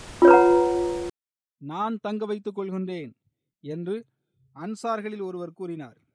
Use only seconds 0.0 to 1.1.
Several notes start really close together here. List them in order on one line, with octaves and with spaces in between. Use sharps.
F4 C#5 B4 A#5 F#5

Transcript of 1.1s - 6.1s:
நான் தங்க வைத்துக் கொள்கின்றேன் என்று அன்சார்களில் ஒருவர் கூறினார்.